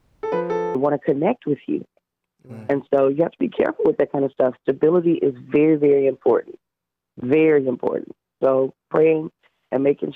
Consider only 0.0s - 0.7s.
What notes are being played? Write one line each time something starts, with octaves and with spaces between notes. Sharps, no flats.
A4
F3 B4
A4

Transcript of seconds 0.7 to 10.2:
want to connect with you. Mm. And so you have to be careful with that kind of stuff. Stability is very, very important. Very important. So praying and making